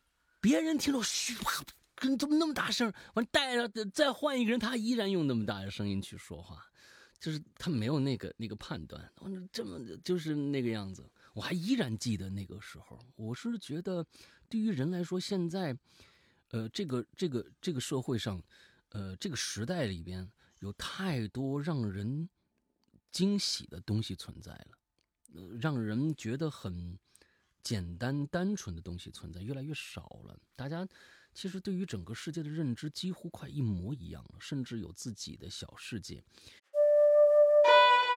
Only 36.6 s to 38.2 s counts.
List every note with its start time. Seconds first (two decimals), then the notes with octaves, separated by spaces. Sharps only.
36.74 D5
37.65 B4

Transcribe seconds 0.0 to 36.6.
别人听到嘘啪，跟怎么那么大声？完带着再换一个人，他依然用那么大的声音去说话，就是他没有那个那个判断。我这么就是那个样子。我还依然记得那个时候，我是觉得，对于人来说，现在，呃，这个这个这个社会上，呃，这个时代里边有太多让人惊喜的东西存在了，呃，让人觉得很简单单纯的东西存在越来越少了。大家其实对于整个世界的认知几乎快一模一样了，甚至有自己的小世界。